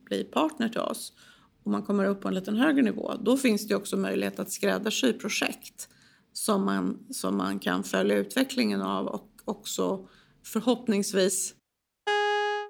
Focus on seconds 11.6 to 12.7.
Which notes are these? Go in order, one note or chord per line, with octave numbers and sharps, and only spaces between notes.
G#4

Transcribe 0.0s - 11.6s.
bli partner till oss och man kommer upp på en liten högre nivå, då finns det också möjlighet att skräddarsy projekt som man, som man kan följa utvecklingen av och också förhoppningsvis